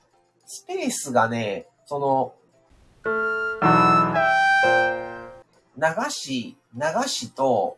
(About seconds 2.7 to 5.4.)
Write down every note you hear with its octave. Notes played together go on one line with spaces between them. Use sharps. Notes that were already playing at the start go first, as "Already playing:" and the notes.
A3 F6
B1 E2 B2 E6
E5 G5
A#2 C5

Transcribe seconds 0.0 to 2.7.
スペースがね、その、